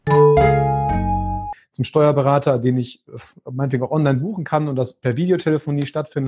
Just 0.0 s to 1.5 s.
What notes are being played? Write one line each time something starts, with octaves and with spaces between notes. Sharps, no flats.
D3 A4 G#5 B5
C#2 G#4 A#4 F5
F#1 D#4